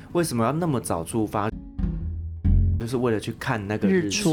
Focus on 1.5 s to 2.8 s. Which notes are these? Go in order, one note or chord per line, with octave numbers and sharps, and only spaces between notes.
C#4
E3 F3
E2
F1 D#3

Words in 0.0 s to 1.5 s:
为什么要那么早出发？